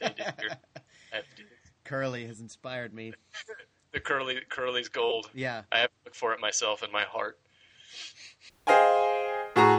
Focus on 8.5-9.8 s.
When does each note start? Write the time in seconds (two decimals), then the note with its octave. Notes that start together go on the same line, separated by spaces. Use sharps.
8.67 G#4 C5 D#5 F5 G5 G#5
9.56 A2 F#4 G#4 A#5